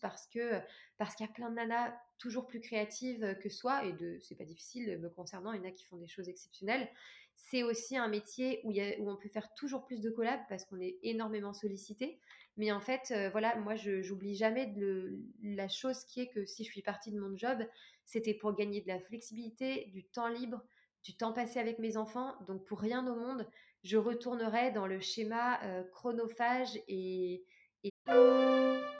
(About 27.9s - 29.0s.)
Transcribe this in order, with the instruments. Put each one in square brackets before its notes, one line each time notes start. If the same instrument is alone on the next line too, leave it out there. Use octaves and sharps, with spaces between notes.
[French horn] C4 [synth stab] B4 F5 [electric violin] D5